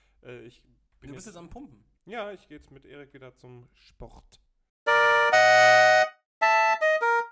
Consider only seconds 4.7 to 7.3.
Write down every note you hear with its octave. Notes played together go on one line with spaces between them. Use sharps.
A#4 D5
D#5 F#5
E5 A5
D#5
A#4